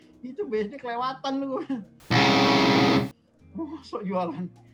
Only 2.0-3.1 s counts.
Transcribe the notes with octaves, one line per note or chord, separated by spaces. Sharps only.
C2 C#3